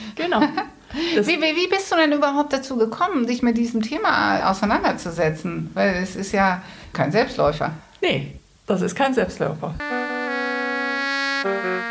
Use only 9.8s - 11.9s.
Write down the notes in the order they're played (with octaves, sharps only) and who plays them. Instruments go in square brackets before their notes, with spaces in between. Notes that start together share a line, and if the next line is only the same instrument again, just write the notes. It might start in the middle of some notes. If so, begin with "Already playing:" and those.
Already playing: [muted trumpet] D4
[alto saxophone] B3
B3
[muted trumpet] C#4
[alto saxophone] G3 [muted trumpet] A#3
[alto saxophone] F#3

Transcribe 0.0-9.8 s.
Genau. Wie, wie, wie, bist du denn überhaupt dazu gekommen, dich mit diesem Thema auseinanderzusetzen? Weil es ist ja kein Selbstläufer. Nee, das ist kein Selbstläufer.